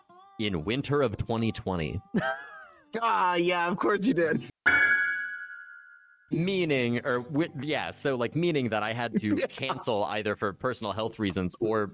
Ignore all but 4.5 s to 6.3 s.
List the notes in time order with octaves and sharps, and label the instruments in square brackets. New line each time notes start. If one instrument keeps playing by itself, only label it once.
[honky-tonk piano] F6 F#6 G#6 C#7